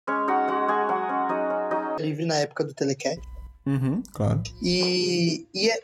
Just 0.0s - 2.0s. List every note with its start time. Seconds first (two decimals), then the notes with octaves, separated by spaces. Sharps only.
0.07 G#3 C#4 C#5
0.28 D#4 F#4 F#5
0.48 G#3 F#4 F#5
0.68 G#3 G#4 G#5
0.89 F#3 F#4 F#5
1.09 C#4
1.29 F#3 D#4 D#5
1.50 C#4
1.71 F#3 D#4 D#5